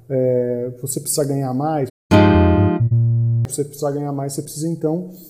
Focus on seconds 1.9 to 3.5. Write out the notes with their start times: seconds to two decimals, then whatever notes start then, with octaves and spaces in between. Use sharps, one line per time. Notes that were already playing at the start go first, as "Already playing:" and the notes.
2.11 G2 F3 G#3 D#4 G4
2.34 F2
2.57 G2
2.79 A#2
2.91 A#2